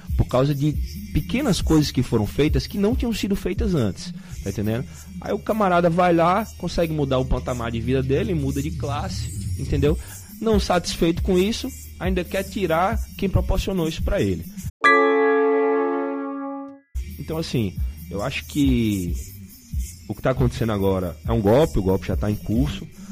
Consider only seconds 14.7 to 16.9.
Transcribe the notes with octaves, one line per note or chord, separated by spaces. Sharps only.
C#4 F4 A4 D6 G#6 B6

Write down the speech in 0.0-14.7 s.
por causa de pequenas coisas que foram feitas que não tinham sido feitas antes. Tá entendendo? Aí o camarada vai lá, consegue mudar o patamar de vida dele, muda de classe, entendeu? Não satisfeito com isso, ainda quer tirar quem proporcionou isso para ele.